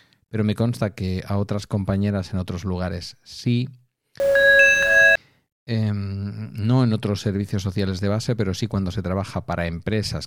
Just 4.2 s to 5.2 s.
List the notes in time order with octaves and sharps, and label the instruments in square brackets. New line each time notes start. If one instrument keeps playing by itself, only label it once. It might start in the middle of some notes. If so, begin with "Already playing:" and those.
Already playing: [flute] C#5
[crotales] G#6
E7
[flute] E5 [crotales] G#6